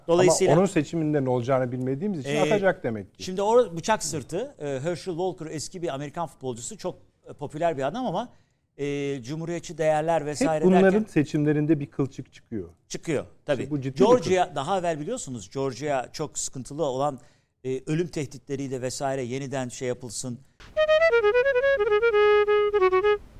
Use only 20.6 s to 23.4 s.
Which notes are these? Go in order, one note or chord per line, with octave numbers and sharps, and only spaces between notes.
D#5
D#5
E5
A#4
G#4
B4
C#5
B4
C#5
G#4
A#4
G#4
A#4
G#4
G#4
G#4
F#4
F#4
G#4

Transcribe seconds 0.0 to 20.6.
Dolayısıyla- Ama onun seçiminde ne olacağını bilmediğimiz için Ee, atacak demek ki. Şimdi o bıçak sırtı e, Herschel Walker eski bir Amerikan futbolcusu çok e, popüler bir adam ama e, cumhuriyetçi değerler vesaire Hep bunların derken seçimlerinde bir kılçık çıkıyor. çıkıyor tabii. Bu ciddi bir Georgia daha evvel biliyorsunuz Georgia çok sıkıntılı olan e, ölüm tehditleriyle vesaire yeniden şey yapılsın.